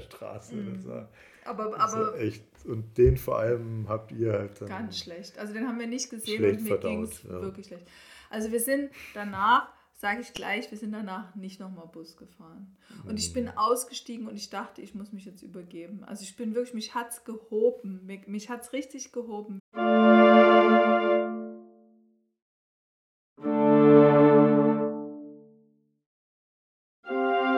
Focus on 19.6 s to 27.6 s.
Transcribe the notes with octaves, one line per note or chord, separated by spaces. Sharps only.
A3 F4 D5 F5
D3 A3 D4 A4
C4 G4 F5